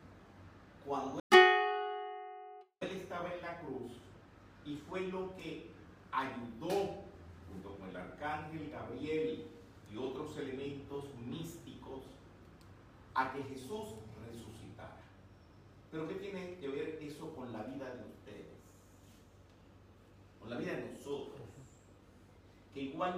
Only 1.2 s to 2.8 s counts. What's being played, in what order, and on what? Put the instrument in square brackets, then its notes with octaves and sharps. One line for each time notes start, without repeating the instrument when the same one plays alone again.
[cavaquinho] F#4 G#4